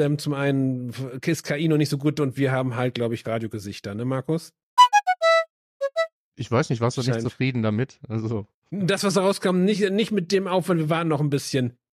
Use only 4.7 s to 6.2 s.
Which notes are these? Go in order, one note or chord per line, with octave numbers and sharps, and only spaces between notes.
B5
G#5
F#5
E5
C#5
E5